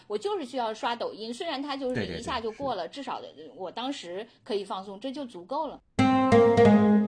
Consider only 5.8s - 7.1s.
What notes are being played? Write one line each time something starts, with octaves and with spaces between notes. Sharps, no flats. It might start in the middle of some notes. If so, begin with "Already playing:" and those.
C4
A#3
A#3
G#3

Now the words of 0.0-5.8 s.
我就是需要刷抖音，虽然它就是一下就过了，至少我当时可以放松，这就足够了。